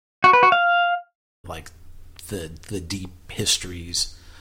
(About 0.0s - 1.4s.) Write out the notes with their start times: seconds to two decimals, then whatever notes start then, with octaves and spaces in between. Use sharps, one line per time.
0.24 F#4
0.33 B4
0.43 F#4
0.52 F5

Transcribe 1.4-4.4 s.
like the the deep histories